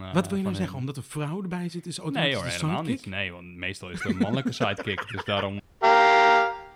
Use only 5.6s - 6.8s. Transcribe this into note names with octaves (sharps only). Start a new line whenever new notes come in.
G4 A#4 F5